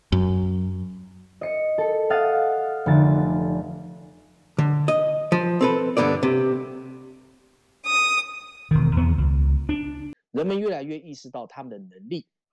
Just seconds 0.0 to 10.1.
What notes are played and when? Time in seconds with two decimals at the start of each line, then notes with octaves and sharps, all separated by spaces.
0.12 F#2
1.41 D#5 C#7
1.78 A4
2.10 F5 F#5 D#6 A6
2.86 F1 D3 A6
4.58 D3
4.88 D#5
5.32 F3
5.61 C4 A4 B4
5.97 G2 B2 D3 B3 D5
6.23 C3
7.85 D#6
8.71 E1 D#3
8.96 E2 B3
9.18 C#2
9.69 D4